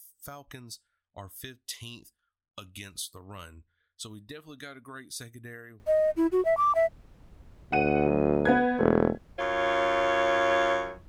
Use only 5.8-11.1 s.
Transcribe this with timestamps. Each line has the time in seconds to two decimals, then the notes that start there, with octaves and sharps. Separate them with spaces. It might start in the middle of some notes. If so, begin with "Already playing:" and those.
5.87 D#5
6.16 E4
6.32 F#4
6.45 E5
6.57 D6
6.75 E5
7.72 D2 F#5 D#7
8.06 F#3
8.45 B3 B4 G#6
8.79 E1 A3
9.39 F#2 F4 C#5